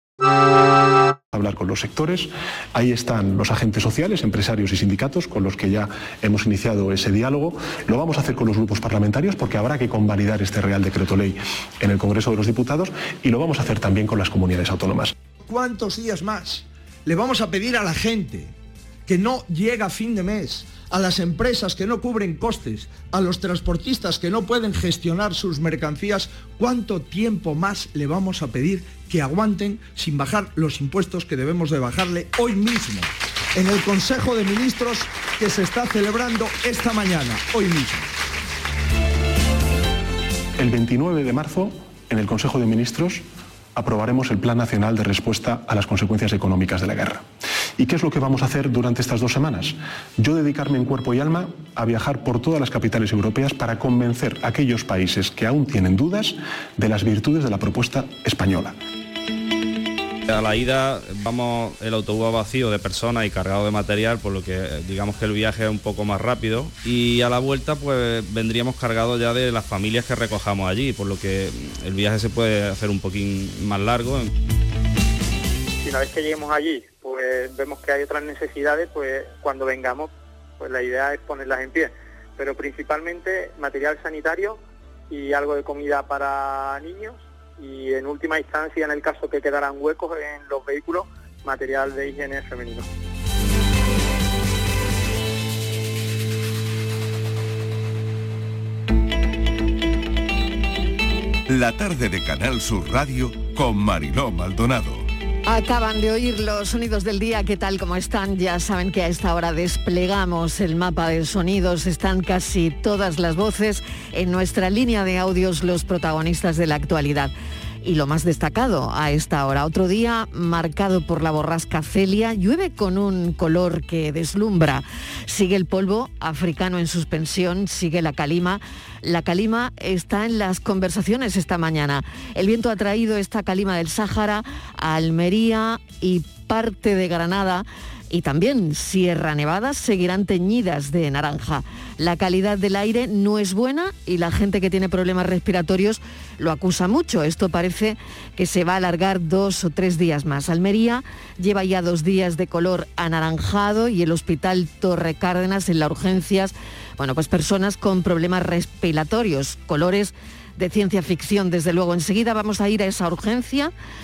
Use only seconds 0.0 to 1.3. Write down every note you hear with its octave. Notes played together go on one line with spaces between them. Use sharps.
C#3 G4 E6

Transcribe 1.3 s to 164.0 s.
a hablar con los sectores, ahí están los agentes sociales, empresarios y sindicatos con los que ya hemos iniciado ese diálogo, lo vamos a hacer con los grupos parlamentarios porque habrá que convalidar este Real Decreto Ley en el Congreso de los Diputados y lo vamos a hacer también con las comunidades autónomas. ¿Cuántos días más le vamos a pedir a la gente que no llega a fin de mes a las empresas que no cubren costes, a los transportistas que no pueden gestionar sus mercancías, ¿cuánto tiempo más le vamos a pedir que aguanten sin bajar los impuestos que debemos de bajarle hoy mismo? En el Consejo de Ministros que se está celebrando esta mañana, hoy mismo. El 29 de marzo, en el Consejo de Ministros, aprobaremos el Plan Nacional de Respuesta a las Consecuencias Económicas de la Guerra. ¿Y qué es lo que vamos a hacer durante estas dos semanas? Yo dedicarme en cuerpo y alma a viajar por todas las capitales europeas para convencer a aquellos países que aún tienen dudas de las virtudes de la propuesta española. A la ida vamos el autobús vacío de personas y cargado de material, por lo que digamos que el viaje es un poco más rápido. Y a la vuelta pues vendríamos cargados ya de las familias que recojamos allí, por lo que el viaje se puede hacer un poquín más largo. Y una vez que lleguemos allí, pues vemos que hay otras necesidades, pues cuando vengamos, pues la idea es ponerlas en pie. Pero principalmente material sanitario y algo de comida para niños y en última instancia, en el caso que quedaran huecos en los vehículos, material de higiene femenino. La tarde de Canal Sur Radio con Mariló Maldonado. Acaban de oír los sonidos del día, ¿qué tal como están? Ya saben que a esta hora desplegamos el mapa de sonidos, están casi todas las voces en nuestra línea de audios los protagonistas de la actualidad y lo más destacado a esta hora. Otro día marcado por la borrasca Celia, llueve con un color que deslumbra. Sigue el polvo africano en suspensión, sigue la calima. La calima está en las conversaciones esta mañana. El viento ha traído esta calima del Sáhara a Almería y parte de Granada y también Sierra Nevada seguirán teñidas de naranja. La calidad del aire no es buena y la gente que tiene problemas respiratorios lo acusa mucho. Esto parece que se va a alargar dos o tres días más. Almería lleva ya dos días de color anaranjado y el Hospital Torre Cárdenas en las urgencias, bueno, pues personas con problemas respiratorios, colores de ciencia ficción, desde luego. Enseguida vamos a ir a esa urgencia